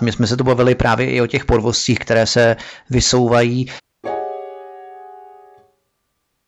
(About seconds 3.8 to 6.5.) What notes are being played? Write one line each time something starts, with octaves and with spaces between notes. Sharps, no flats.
G4 G#4 C#5 D#5 F#5 G#5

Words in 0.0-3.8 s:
My jsme se tu bavili právě i o těch podvozcích, které se vysouvají.